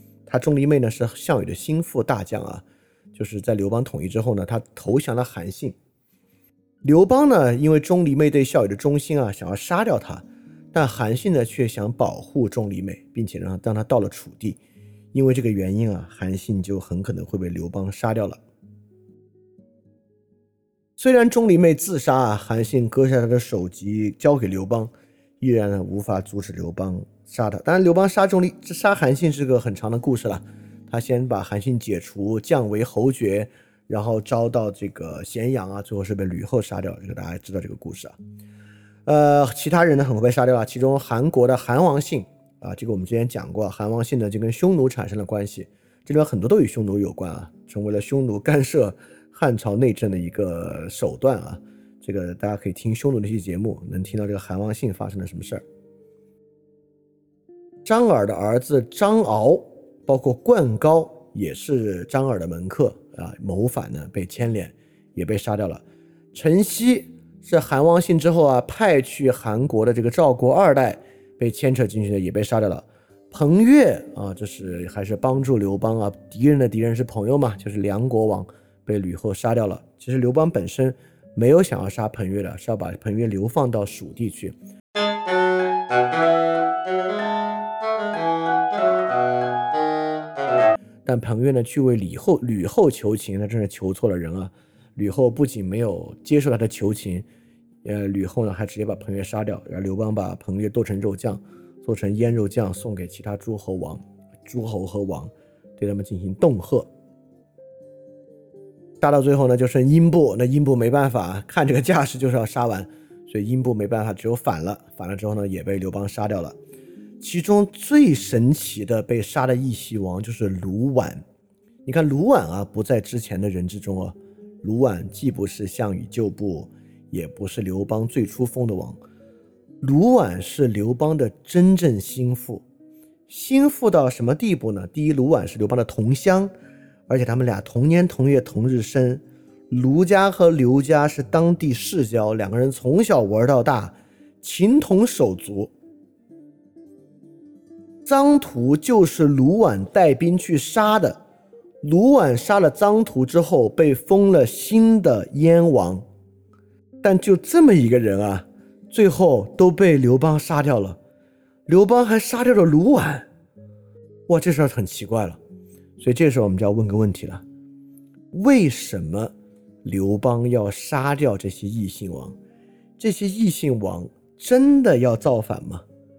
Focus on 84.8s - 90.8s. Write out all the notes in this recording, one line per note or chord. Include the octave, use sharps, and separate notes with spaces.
G#3 A5
F#3 A5
G#5
B2 F#5
E3 F#5
E5
F#5
F#3
F#3
G#3
A5
A3
G#3
E3 G#5
F#5
G#3
F#3 E5
C#5
D#5
B2 F#5
G#5
D#3
C#3 F#5
B2 E5
A2 D#5